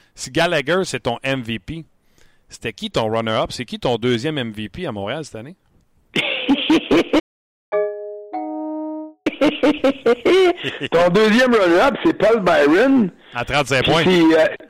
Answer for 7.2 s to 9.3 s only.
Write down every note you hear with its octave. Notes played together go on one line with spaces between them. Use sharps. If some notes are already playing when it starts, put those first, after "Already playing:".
G#4 D#5 G#5
D#4 F#5 G5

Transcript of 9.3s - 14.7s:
Ton deuxième runner-up, c'est Paul Byron. À 35 Puis points. euh,